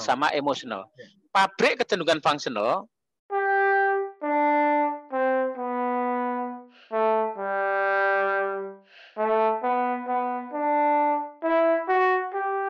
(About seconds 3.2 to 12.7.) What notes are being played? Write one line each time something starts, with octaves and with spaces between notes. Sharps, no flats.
G4
D4
C4
B3
A3
G3
A3
B3
B3
D4
E4
F#4
G4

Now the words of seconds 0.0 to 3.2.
Sama emosional. Yeah. Pabrik kecenderungan functional,